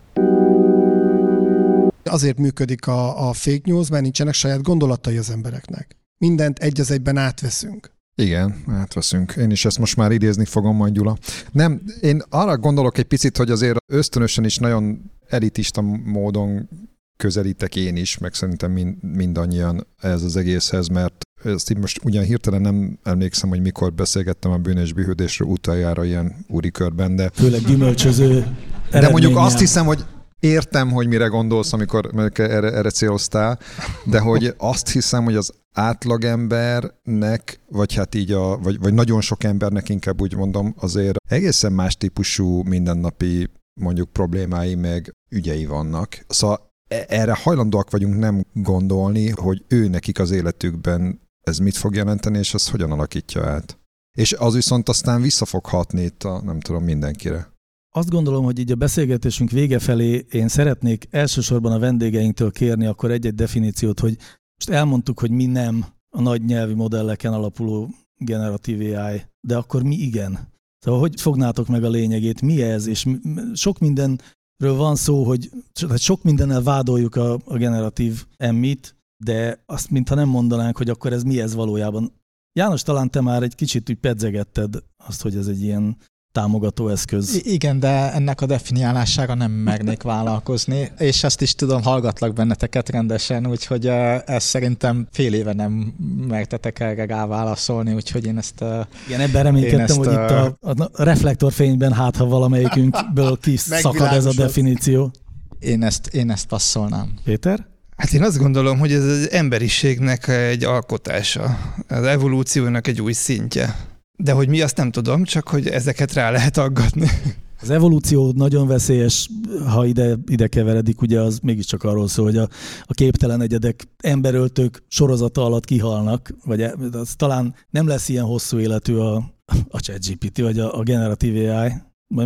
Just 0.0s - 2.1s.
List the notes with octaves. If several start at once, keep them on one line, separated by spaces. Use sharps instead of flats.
F#3 G3 B3 D#4 F#4 G4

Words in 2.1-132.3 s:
azért működik a, a fake news, mert nincsenek saját gondolatai az embereknek. Mindent egy az egyben átveszünk. Igen, átveszünk. Én is ezt most már idézni fogom majd, Gyula. Nem, én arra gondolok egy picit, hogy azért ösztönösen is nagyon elitista módon közelítek én is, meg szerintem mind, mindannyian ez az egészhez, mert ezt így most ugyan hirtelen nem emlékszem, hogy mikor beszélgettem a bűnös bűhődésről utoljára ilyen úri körben, de... Főleg gyümölcsöző De mondjuk azt hiszem, hogy értem, hogy mire gondolsz, amikor erre, erre céloztál, de hogy azt hiszem, hogy az átlagembernek, vagy hát így a, vagy, vagy nagyon sok embernek inkább úgy mondom, azért egészen más típusú mindennapi mondjuk problémái meg ügyei vannak. Szóval e, erre hajlandóak vagyunk nem gondolni, hogy ő nekik az életükben ez mit fog jelenteni, és az hogyan alakítja át. És az viszont aztán vissza fog hatni itt a, nem tudom, mindenkire. Azt gondolom, hogy így a beszélgetésünk vége felé én szeretnék elsősorban a vendégeinktől kérni akkor egy-egy definíciót, hogy most elmondtuk, hogy mi nem a nagy nyelvi modelleken alapuló generatív AI, de akkor mi igen? Szóval hogy fognátok meg a lényegét, mi ez, és sok mindenről van szó, hogy sok mindennel vádoljuk a, a generatív emmit, de azt mintha nem mondanánk, hogy akkor ez mi ez valójában. János, talán te már egy kicsit úgy pedzegetted azt, hogy ez egy ilyen támogató eszköz. Igen, de ennek a definiálására nem mernék vállalkozni, és ezt is tudom, hallgatlak benneteket rendesen, úgyhogy ezt szerintem fél éve nem mertetek erre rá válaszolni, úgyhogy én ezt... Igen, ebben reménykedtem, ezt, hogy itt a, a reflektorfényben hát, ha valamelyikünkből kiszakad ez a definíció. Én ezt, én ezt passzolnám. Péter? Hát én azt gondolom, hogy ez az emberiségnek egy alkotása, az evolúciónak egy új szintje. De hogy mi, azt nem tudom, csak hogy ezeket rá lehet aggatni. Az evolúció nagyon veszélyes, ha ide, ide keveredik, ugye az mégiscsak arról szól, hogy a, a képtelen egyedek emberöltők sorozata alatt kihalnak, vagy e, az talán nem lesz ilyen hosszú életű a, a ChatGPT, vagy a, a generatív AI, majd